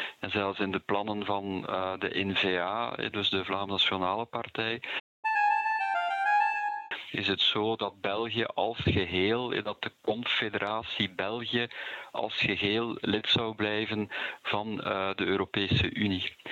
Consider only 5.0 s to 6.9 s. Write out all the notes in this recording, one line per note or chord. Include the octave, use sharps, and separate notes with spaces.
A5
G#5
A5
A5
G5
F5
G5
G#5
A5
G#5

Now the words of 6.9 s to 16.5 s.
is het zo dat België als geheel, dat de Confederatie België als geheel lid zou blijven van uh, de Europese Unie.